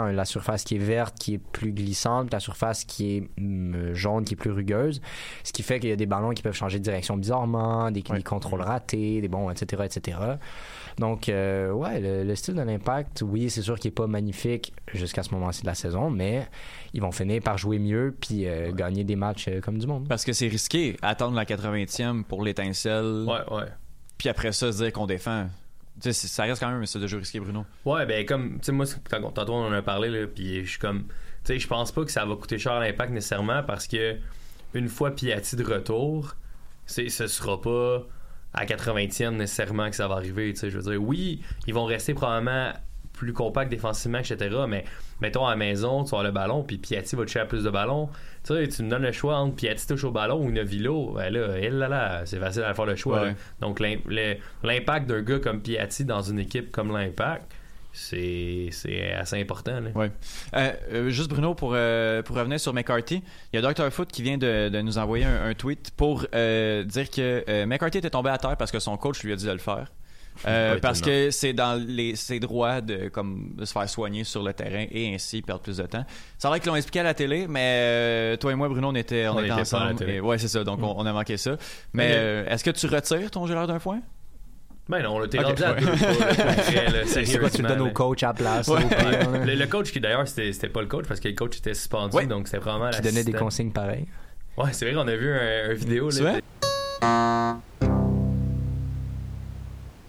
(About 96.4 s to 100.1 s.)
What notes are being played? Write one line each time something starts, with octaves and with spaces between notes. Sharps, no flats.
C#5
A#2
C2 G2 C3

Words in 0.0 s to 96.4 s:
La surface qui est verte, qui est plus glissante, la surface qui est mm, jaune, qui est plus rugueuse. Ce qui fait qu'il y a des ballons qui peuvent changer de direction bizarrement, des, des contrôles ratés, des bons, etc., etc. Donc, euh, ouais, le, le style de l'impact, oui, c'est sûr qu'il est pas magnifique jusqu'à ce moment-ci de la saison, mais ils vont finir par jouer mieux puis euh, gagner des matchs euh, comme du monde. Parce que c'est risqué, attendre la 80e pour l'étincelle. Ouais, ouais. Puis après ça, se dire qu'on défend. Tu sais, c'est- ça reste quand même un style de jeu risqué, Bruno. Ouais, ben comme, tu sais, moi, quand, tantôt on en a parlé, là, puis je suis comme, tu sais, je pense pas que ça va coûter cher à l'impact nécessairement parce que une fois Piatti de retour, c'est, ce sera pas à 80e nécessairement que ça va arriver, tu sais, je veux dire, oui, ils vont rester probablement plus compacts défensivement, etc., mais mettons à la maison, tu avoir le ballon, puis Piatti va toucher à plus de ballons, tu sais, tu me donnes le choix entre Piatti touche au ballon ou Novilo, ben là, elle là, là, c'est facile à faire le choix, Ouais. Donc l'impact d'un gars comme Piatti dans une équipe comme l'impact, c'est assez important. Là. Ouais. Euh, euh, juste Bruno, pour, euh, pour revenir sur McCarthy, il y a Dr. Foot qui vient de, de nous envoyer un, un tweet pour dire que McCarthy était tombé à terre parce que son coach lui a dit de le faire. Ouais, parce que c'est dans les, ses droits de, comme, de se faire soigner sur le terrain et ainsi perdre plus de temps. C'est vrai qu'ils l'ont expliqué à la télé, mais toi et moi, Bruno, on était, on On était était ensemble. et- ouais, c'est ça. Donc, on, on a manqué ça. Mais est-ce que tu retires ton géleur d'un foin? Ben non, on t'es Ok, rendu à ouais. deux, C'est quoi, tu le donnes au coach à la place, Ouais. au pire, là? le, le coach qui d'ailleurs c'était pas le coach parce que le coach était suspendu Ouais. donc c'était vraiment Qui donnait des consignes pareilles. Ouais, c'est vrai, on a vu un, un vidéo C'est là, vrai?